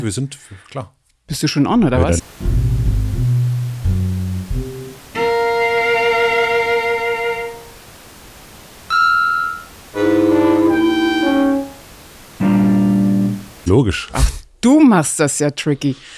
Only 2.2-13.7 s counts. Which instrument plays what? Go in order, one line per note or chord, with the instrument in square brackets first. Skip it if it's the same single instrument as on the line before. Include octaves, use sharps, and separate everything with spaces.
[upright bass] E1 A1
G#1
B2
F#2
C3 B3
[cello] A#4 F5
[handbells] E6 F6
[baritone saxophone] G#2 [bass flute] E4 [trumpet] B4
[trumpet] D4
[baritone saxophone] D#2 [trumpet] G5
[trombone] C#4
[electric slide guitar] A#2 G3 D4 B4 F5 A#5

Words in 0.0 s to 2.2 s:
Ja, wir sind klar. Bist du schon on oder ja, was?